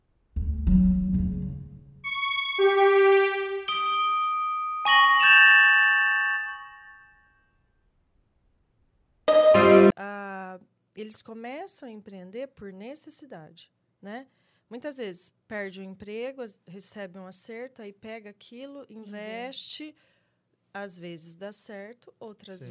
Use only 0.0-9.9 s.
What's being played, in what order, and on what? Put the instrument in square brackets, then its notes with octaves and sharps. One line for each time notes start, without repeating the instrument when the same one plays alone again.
[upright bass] D2
F#3
C#3 D4
[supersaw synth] C#6
G4
[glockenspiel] D#6 D7 G7
G#5 C#6 A#6 F#7
G6 A6 A#6 E7 F7
[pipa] D#5
[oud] G3 C4 F4